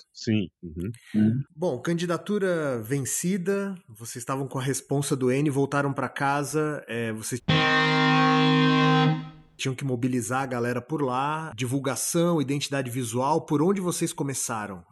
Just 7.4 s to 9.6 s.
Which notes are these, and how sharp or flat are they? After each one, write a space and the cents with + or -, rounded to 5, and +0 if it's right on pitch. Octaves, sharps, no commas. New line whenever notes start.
D#3 +0 C4 -10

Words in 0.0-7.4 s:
Sim. Uhum. Hum. Bom, candidatura vencida, vocês estavam com a responsa do N, voltaram para casa, é, vocês